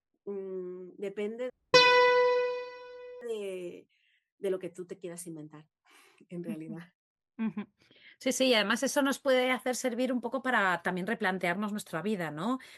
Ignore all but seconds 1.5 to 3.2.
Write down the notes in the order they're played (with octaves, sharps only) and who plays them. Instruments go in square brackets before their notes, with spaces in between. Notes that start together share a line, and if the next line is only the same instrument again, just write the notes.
[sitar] B4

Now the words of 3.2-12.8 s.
de, de lo que tú te quieras inventar, en realidad. Sí, sí, y además eso nos puede hacer servir un poco para también replantearnos nuestra vida, ¿no?